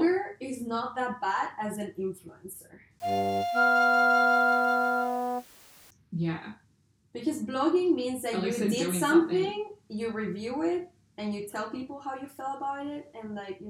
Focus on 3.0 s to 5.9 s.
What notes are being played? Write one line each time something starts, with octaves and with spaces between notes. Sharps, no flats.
G2 F5
B3 F6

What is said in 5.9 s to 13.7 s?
Yeah. Because blogging means that At you did something, something. you review it, and you tell people how you felt about it, and like you